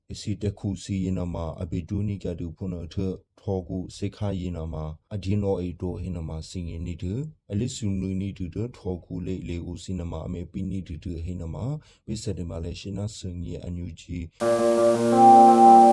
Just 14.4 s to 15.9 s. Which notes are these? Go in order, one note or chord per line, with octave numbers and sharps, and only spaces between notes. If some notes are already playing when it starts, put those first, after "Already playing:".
A#2
A#2
A#2
A#2
C4
A#2
C4
G3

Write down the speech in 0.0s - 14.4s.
အစီတခုစီရင်နမှာအဘေဒူနီကြတူဖုန်ထထောကူစေခါရင်နမှာအဒီနိုအေတိုဟင်နမှာစင်နီဒီအလစ်ဆူနူနီဒီထောကူလေလေဦးစီနမှာအမေပီနီဒီဟင်နမှာဝိစတဲ့မှာလေရှင်နာစင်ကြီးအန်ယူဂျီ